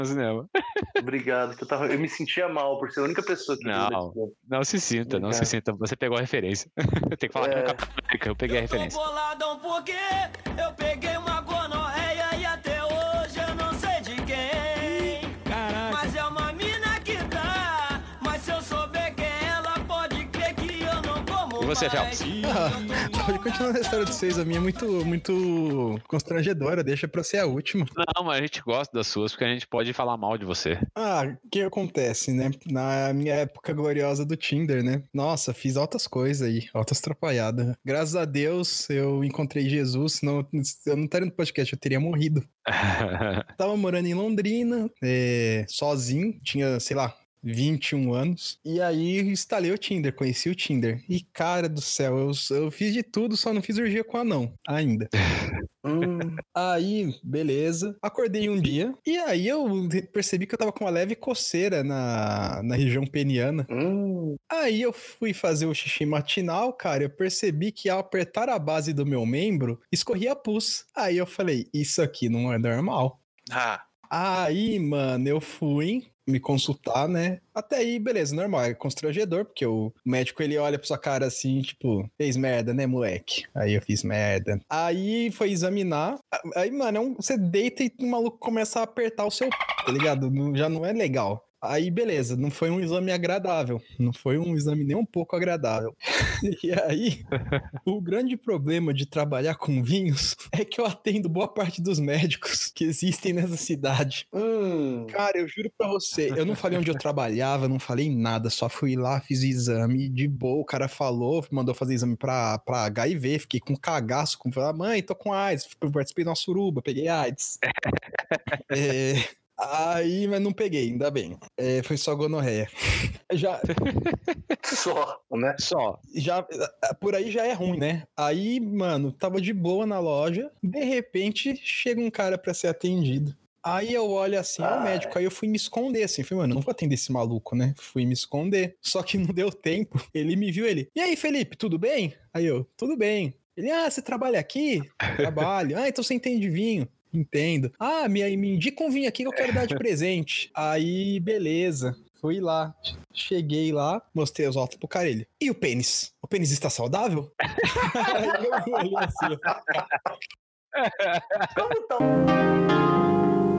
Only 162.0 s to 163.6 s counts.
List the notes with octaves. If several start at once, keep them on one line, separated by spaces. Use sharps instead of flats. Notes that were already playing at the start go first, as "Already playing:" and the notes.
Already playing: D3 C4 D#4
F2
D#4 G4
F2
D3 F4 G#4
G2
G2